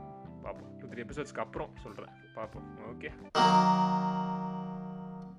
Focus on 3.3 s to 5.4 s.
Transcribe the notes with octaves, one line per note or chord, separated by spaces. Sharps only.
D#3 F#3 A#3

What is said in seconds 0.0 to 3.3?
பார்ப்போம். டூ த்ரீ எபிசோட்ஸ்க்கு அப்புறம் சொல்கிறேன் பார்ப்போம். Okay